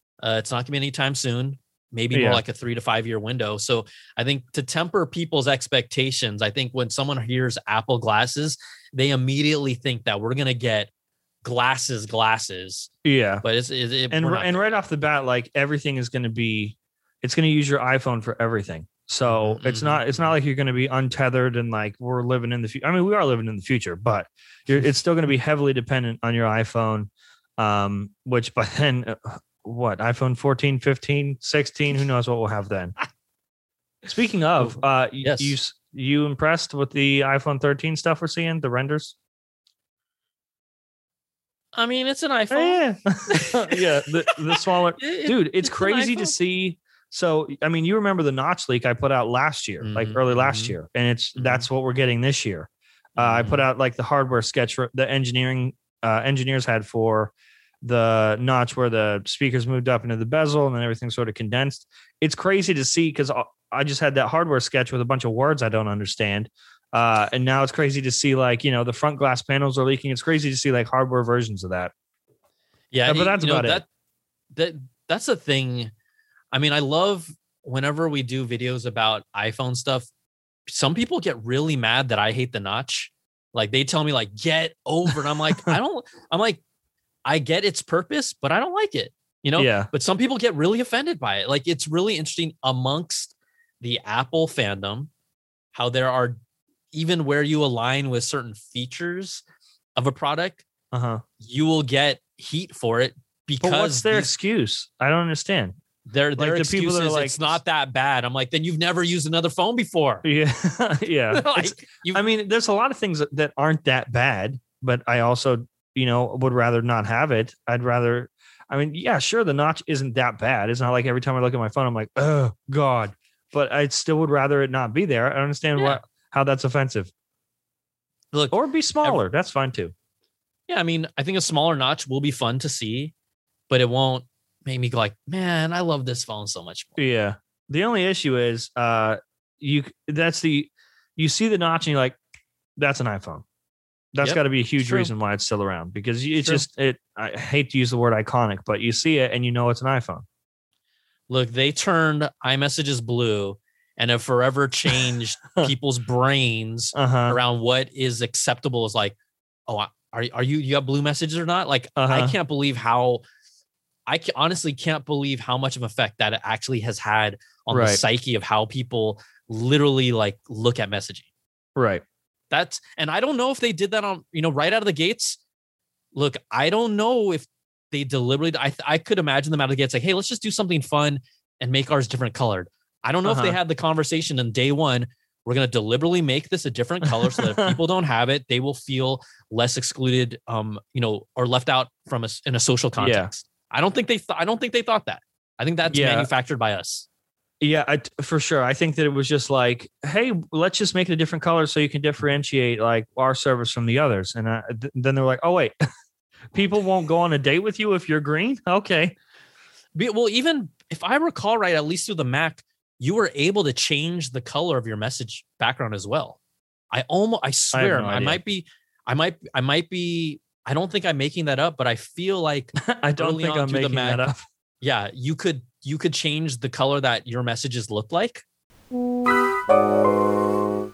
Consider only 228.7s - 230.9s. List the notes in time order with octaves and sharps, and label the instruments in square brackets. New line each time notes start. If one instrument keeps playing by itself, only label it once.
[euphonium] B3
[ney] G4 [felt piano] B5 E6 F#6 [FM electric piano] D#6 B6
[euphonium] G#2 [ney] F#4 [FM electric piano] C#5 D5 [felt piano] F#5 D6 D#6
[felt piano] B4 [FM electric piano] C6